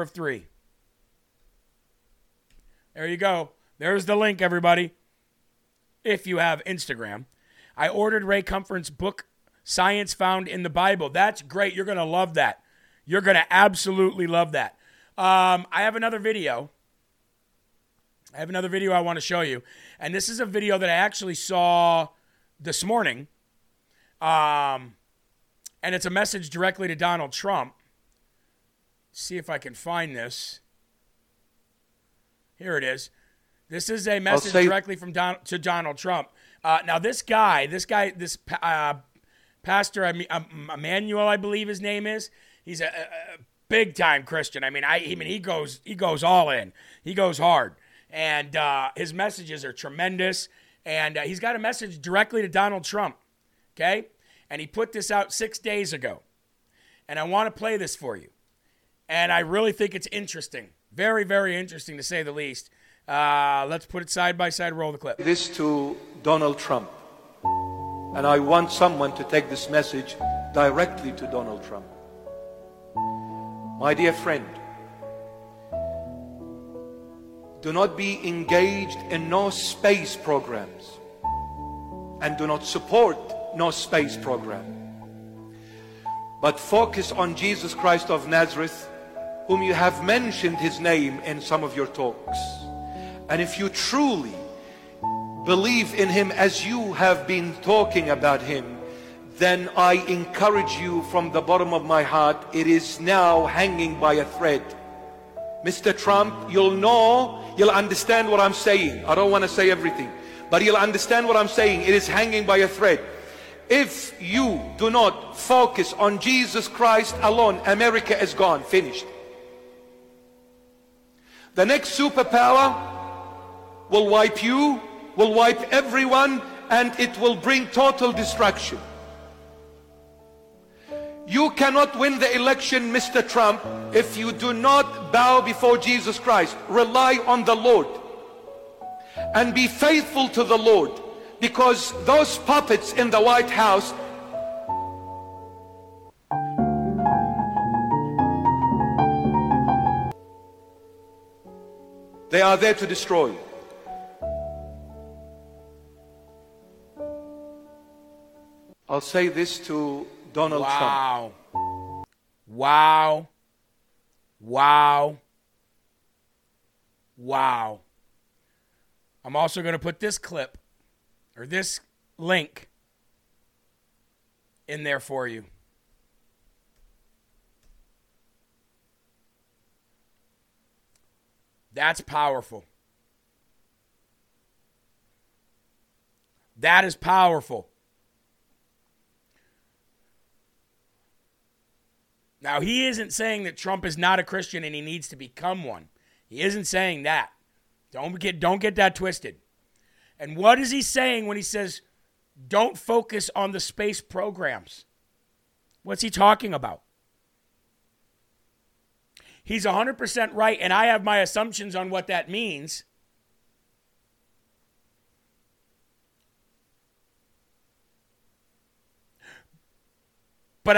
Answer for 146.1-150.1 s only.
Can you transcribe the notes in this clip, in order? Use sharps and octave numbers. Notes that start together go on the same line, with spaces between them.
D3 G5
D2 F5
G3
F5
G#5
A#2 G5
G#3 G#5
G#5
A#2
G#5
D3 A#5
F2 G#5
C3 A#5
A#5
D2
G#5
D3 G5
D2
A#5
C3 G#5
G5
F2
G#5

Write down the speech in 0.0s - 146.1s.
of three. There you go. There's the link, everybody. If you have Instagram, I ordered Ray Comfort's book, Science Found in the Bible. That's great. You're going to love that. You're going to absolutely love that. Um, I have another video. I have another video I want to show you. And this is a video that I actually saw this morning. Um, and it's a message directly to Donald Trump. See if I can find this. Here it is. This is a message say- directly from Don, to Donald Trump. Uh, now, this guy, this guy, this uh, pastor um, Emmanuel, I believe his name is. He's a, a- a big time Christian. I mean, I, I mean, he goes, he goes all in. He goes hard, and uh, his messages are tremendous. And uh, he's got a message directly to Donald Trump. Okay, and he put this out six days ago, and I want to play this for you. And I really think it's interesting, very, very interesting to say the least. Uh, let's put it side by side. Roll the clip. this to Donald Trump. And I want someone to take this message directly to Donald Trump. My dear friend, do not be engaged in no space programs and do not support no space program. But focus on Jesus Christ of Nazareth, whom you have mentioned his name in some of your talks. And if you truly believe in him as you have been talking about him, then I encourage you from the bottom of my heart, it is now hanging by a thread. Mr. Trump, you'll know, you'll understand what I'm saying. I don't want to say everything, but you'll understand what I'm saying. It is hanging by a thread. If you do not focus on Jesus Christ alone, America is gone, finished. The next superpower will wipe you, will wipe everyone, and it will bring total destruction. You cannot win the election, Mr. Trump, if you do not bow before Jesus Christ. Rely on the Lord and be faithful to the Lord because those puppets in the White House